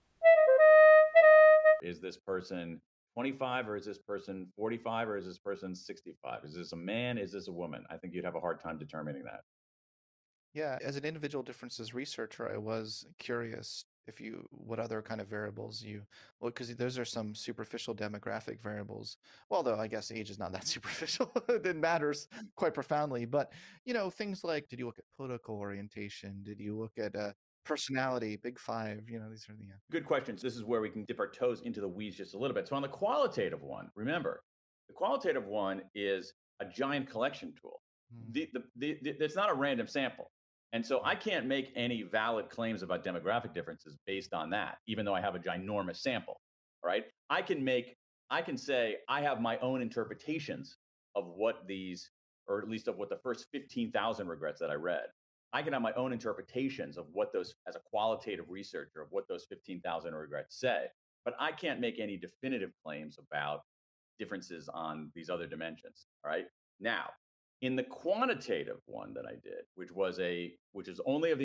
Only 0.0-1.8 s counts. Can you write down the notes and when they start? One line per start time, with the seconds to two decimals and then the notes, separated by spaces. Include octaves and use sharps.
0.24 E5
0.36 D#5
0.47 C5
0.58 D#5
1.15 E5
1.22 D#5
1.64 D#5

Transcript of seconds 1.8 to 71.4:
Is this person 25 or is this person 45 or is this person 65? Is this a man? Is this a woman? I think you'd have a hard time determining that. Yeah, as an individual differences researcher, I was curious if you what other kind of variables you well because those are some superficial demographic variables. Well, though I guess age is not that superficial; it matters quite profoundly. But you know, things like did you look at political orientation? Did you look at uh, personality? Big five. You know, these are the uh... good questions. This is where we can dip our toes into the weeds just a little bit. So on the qualitative one, remember the qualitative one is a giant collection tool. Hmm. The, the, the, the, it's not a random sample. And so I can't make any valid claims about demographic differences based on that, even though I have a ginormous sample. Right? I can make, I can say I have my own interpretations of what these, or at least of what the first 15,000 regrets that I read. I can have my own interpretations of what those, as a qualitative researcher, of what those 15,000 regrets say. But I can't make any definitive claims about differences on these other dimensions. All right. Now, in the quantitative one that I did, which was a which is only of the